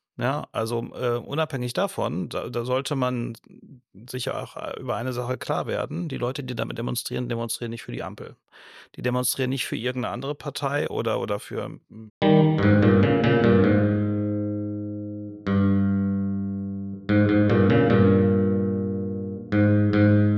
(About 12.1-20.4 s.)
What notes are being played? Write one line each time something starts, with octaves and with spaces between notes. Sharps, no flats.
D#3 G3
G2
G#2
G2 A#2
A#2 C#3
A#2 C#3
G2 A#2
G#2
G2
G#2
G#2
G2 A#2
A#2 C#3
G2 A#2
G#2
G#2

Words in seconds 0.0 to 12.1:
Ja, also äh, unabhängig davon, da, da sollte man sich auch äh, über eine Sache klar werden. Die Leute, die damit demonstrieren, demonstrieren nicht für die Ampel. Die demonstrieren nicht für irgendeine andere Partei oder, oder für